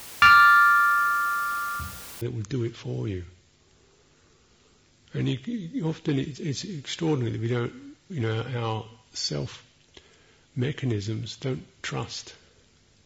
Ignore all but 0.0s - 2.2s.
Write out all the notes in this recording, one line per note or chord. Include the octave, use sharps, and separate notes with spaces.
D6 F6 A6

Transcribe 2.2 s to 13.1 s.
that will do it for you. And you, often it's, it's extraordinary that we don't, you know, our self mechanisms don't trust,